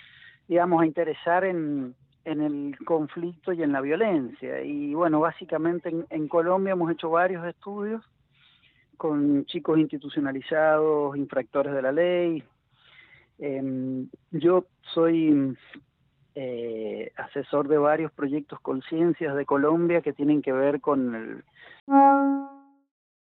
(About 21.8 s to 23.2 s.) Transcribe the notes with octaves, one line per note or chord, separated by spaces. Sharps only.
C#4